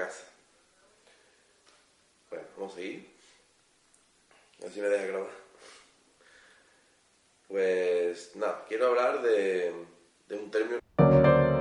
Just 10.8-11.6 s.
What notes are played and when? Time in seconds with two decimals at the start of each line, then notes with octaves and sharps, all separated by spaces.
10.99 D2 C#3 F#3 A#3 C#4 D5
11.12 C#5
11.24 C5 D5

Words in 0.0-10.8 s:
casa. Bueno, vamos a seguir. A si me deja grabar. Pues nada, quiero hablar de de un término